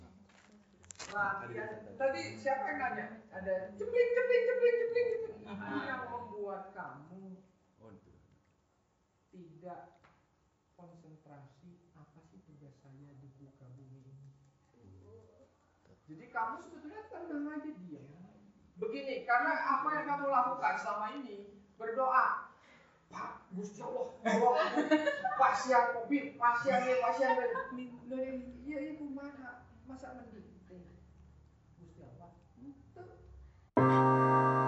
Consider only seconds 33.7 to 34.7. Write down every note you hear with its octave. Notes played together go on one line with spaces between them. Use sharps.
C3 A#3 D#4 G4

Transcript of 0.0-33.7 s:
Latihan. Tadi siapa yang nanya? Ada cepling cepling cepling gitu. Itu yang membuat kamu tidak konsentrasi apa sih tugas saya di muka bumi ini. Jadi kamu sebetulnya tenang aja dia. Begini, karena apa yang kamu lakukan selama ini berdoa. Pak, Gusti Allah, aku. pasien COVID, pasien ini, pasien ini. Dari iya itu mana? Masa mending? Gusti Allah, itu